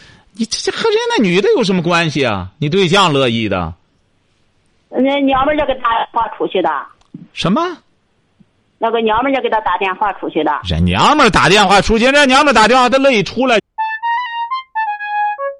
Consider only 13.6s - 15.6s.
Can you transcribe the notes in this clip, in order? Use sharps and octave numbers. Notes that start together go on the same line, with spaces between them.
A5
A#5
B5
A#5
C6
A5
G#5
G#5
C#5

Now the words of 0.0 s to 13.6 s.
你这这和人那女的有什么关系啊？你对象乐意的？那娘们儿家给打电话出去的。什么？那个娘们儿家给他打电话出去的。人娘们儿打电话出去，人娘们儿打电话，他乐意出来。